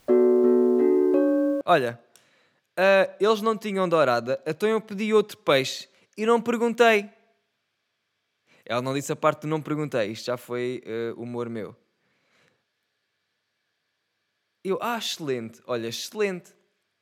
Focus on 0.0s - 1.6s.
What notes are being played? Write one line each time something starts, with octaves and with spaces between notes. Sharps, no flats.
B3 F#4 A4 D5
B3 F#4 A4
D4 F#4 A4
D4 C#5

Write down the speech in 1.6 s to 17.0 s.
Olha, uh, eles não tinham dourada, então eu pedi outro peixe e não perguntei. Ela não disse a parte do não perguntei, isto já foi uh, humor meu. Eu, ah, excelente, olha, excelente,